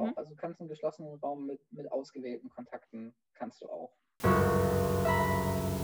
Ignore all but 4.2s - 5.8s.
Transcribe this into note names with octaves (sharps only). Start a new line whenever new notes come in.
G1 C#2 F#2 C#3 E6
E5 A#5 B5